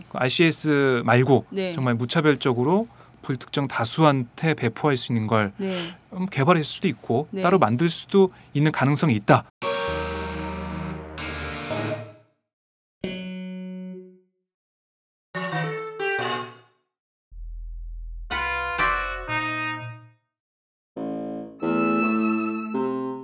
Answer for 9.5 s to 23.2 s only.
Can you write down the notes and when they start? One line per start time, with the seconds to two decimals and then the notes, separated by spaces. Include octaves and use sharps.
9.63 F#3 G4 A#4 C#5
9.88 D#2
11.19 D3 A#3
11.70 A2 G#3 D#4
13.04 F#3
15.35 F3
15.52 D#3
15.64 A4
15.99 G4
16.18 A#2
17.32 E1
18.31 C2 F4 B4 F#5
18.78 F1 F#4 C5 D5 E5
19.28 A#2 D#4
20.96 A1
21.62 E2 A3 E6
22.03 A2
22.74 C3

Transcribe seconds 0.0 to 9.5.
그 RCS 말고 네. 정말 무차별적으로 불특정 다수한테 배포할 수 있는 걸 네. 음, 개발했을 수도 있고 네. 따로 만들 수도 있는 가능성이 있다.